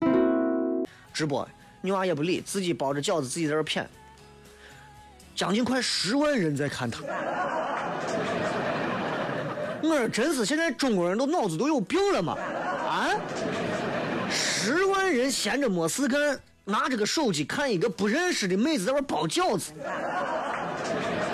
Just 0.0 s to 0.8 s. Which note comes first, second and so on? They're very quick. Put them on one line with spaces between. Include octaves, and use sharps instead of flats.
E4 C4 A#3 F#4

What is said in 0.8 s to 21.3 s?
直播，女娃也不理，自己包着饺子，自己在那谝。将近快十万人在看她。我说真是，现在中国人都脑子都有病了吗？啊？十万人闲着没事干，拿着个手机看一个不认识的妹子在那包饺子。